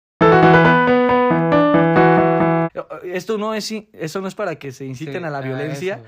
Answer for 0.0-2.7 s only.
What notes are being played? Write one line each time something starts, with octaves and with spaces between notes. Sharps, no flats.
E3 A4
F#4
E3 F#4
B4
B3 B4
B3
B3
E3
D4
E3
E3 F#4
E3
E3